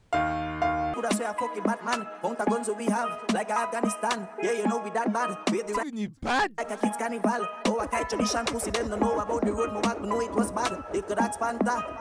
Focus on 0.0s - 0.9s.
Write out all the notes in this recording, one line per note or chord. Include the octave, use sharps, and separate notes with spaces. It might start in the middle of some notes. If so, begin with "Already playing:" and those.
D#2 D#3 F5
D#2 D#3 F5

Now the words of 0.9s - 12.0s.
Could I say a fucking Batman? Mount a guns we have, like Afghanistan. Yeah, you know we that bad. We the right bad. Like a kid's carnival. Oh, a kite tradition pussy. Them don't know about the road. No we know it was bad. They could ask Panther.